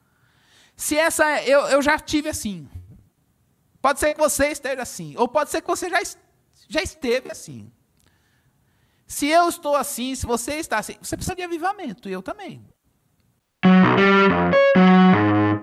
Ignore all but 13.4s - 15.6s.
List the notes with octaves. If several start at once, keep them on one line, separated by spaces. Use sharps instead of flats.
F#3
B1
G3
F2
C#5
F#3
G#2